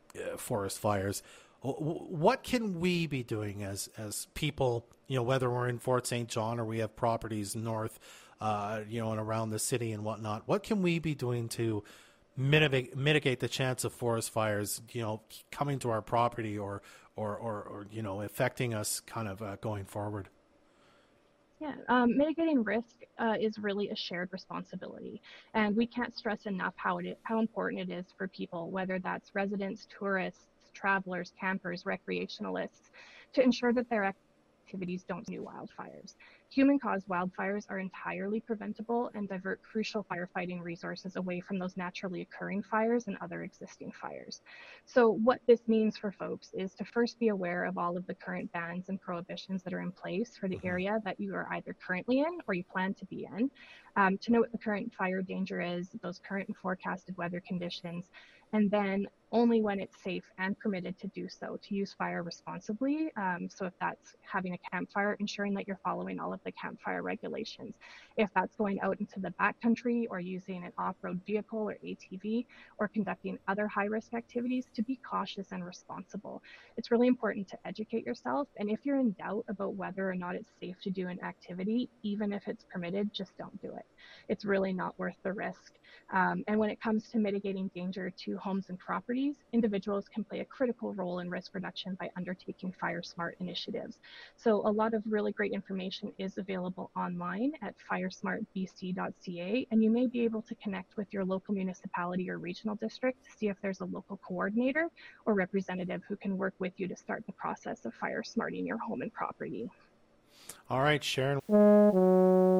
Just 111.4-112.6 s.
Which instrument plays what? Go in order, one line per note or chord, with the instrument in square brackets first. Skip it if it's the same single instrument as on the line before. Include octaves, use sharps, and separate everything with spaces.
[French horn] G#3
F#3